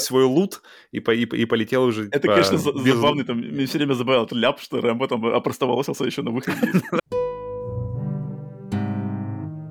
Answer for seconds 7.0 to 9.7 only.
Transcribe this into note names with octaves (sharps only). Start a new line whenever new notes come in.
G#1 B4
B1 F#2 A#2
B2 D3 G3
G3
G#2 C3
A2 D#3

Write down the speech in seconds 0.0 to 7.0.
свой лут и, по, и, и полетел уже, Это, типа, конечно, без... забавный, там, мне все время забавил этот ляп, что Рэмбо там опростовался еще на выходе.